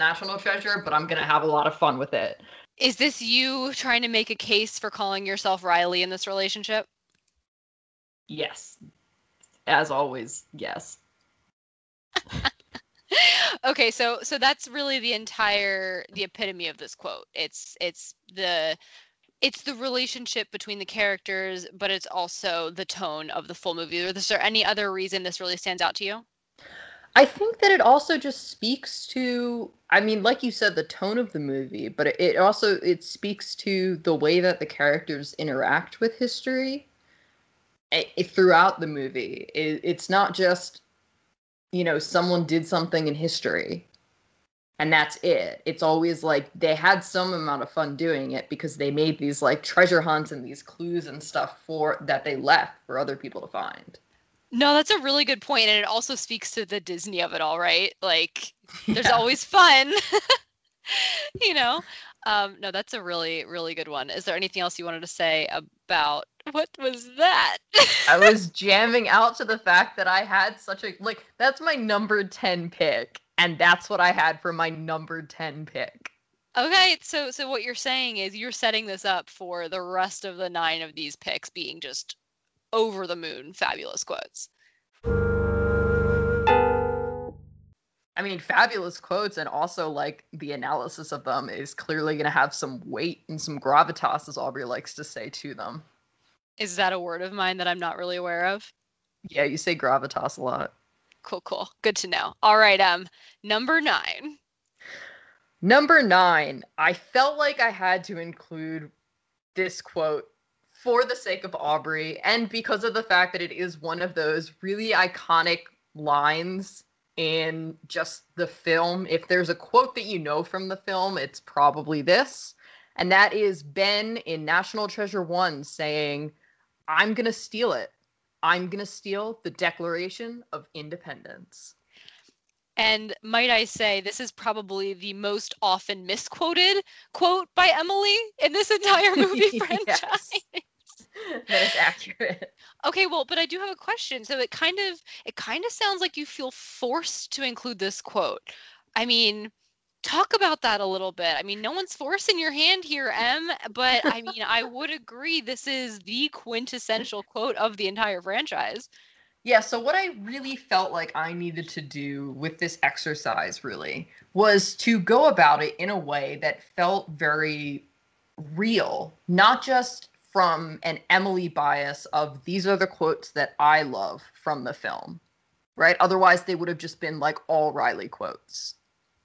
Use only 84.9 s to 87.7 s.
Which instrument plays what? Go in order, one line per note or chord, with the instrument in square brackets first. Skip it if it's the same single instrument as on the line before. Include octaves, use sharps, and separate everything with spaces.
[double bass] G1 D2 [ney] A#4
[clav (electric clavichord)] B3 G#4 A5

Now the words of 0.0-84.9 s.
National Treasure, but I'm gonna have a lot of fun with it. Is this you trying to make a case for calling yourself Riley in this relationship? Yes. As always, yes. okay, so so that's really the entire the epitome of this quote. It's it's the it's the relationship between the characters, but it's also the tone of the full movie. Is there any other reason this really stands out to you? I think that it also just speaks to I mean like you said the tone of the movie, but it also it speaks to the way that the characters interact with history eh, throughout the movie. it's not just you know someone did something in history and that's it. It's always like they had some amount of fun doing it because they made these like treasure hunts and these clues and stuff for that they left for other people to find. No, that's a really good point and it also speaks to the Disney of it all, right? Like there's yeah. always fun. you know. Um, no, that's a really, really good one. Is there anything else you wanted to say about what was that? I was jamming out to the fact that I had such a like that's my number 10 pick and that's what I had for my number 10 pick. Okay, so so what you're saying is you're setting this up for the rest of the 9 of these picks being just over the moon fabulous quotes.